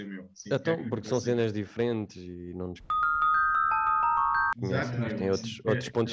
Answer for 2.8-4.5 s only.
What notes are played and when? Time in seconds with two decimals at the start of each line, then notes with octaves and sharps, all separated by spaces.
2.90 D#6
3.03 F6
3.22 D#6
3.34 G6
3.55 E6
3.71 A5
3.87 D#6
4.03 A#5
4.17 C#6
4.35 G6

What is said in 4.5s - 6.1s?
conhecem, Exato, têm outros, É, outros pontos